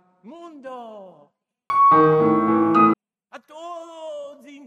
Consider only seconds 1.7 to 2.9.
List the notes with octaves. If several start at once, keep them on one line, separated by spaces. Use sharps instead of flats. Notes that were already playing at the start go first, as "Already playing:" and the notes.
Already playing: C#6
D#3
A2
E3
A2 D#6